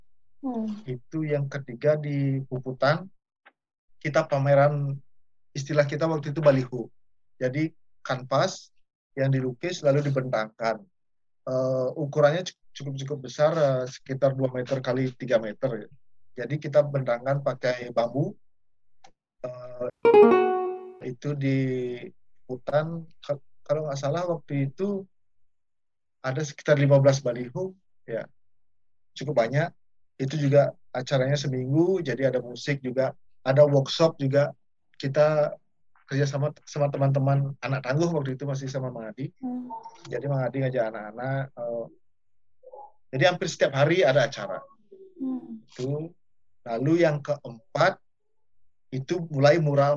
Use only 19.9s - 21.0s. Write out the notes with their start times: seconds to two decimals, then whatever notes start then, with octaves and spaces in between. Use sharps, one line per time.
20.05 A#4
20.14 G#4
20.22 A#3
20.31 F#4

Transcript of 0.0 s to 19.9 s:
Hmm. Itu yang ketiga di Puputan kita pameran istilah kita waktu itu baliho. Jadi kanvas yang dilukis lalu dibentangkan. Uh, ukurannya cukup cukup besar uh, sekitar 2 meter kali 3 meter. Jadi kita bentangkan pakai bambu. Uh,